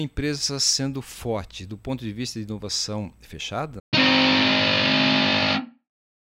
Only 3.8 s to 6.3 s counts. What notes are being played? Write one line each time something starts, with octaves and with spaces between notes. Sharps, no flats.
C4 D#4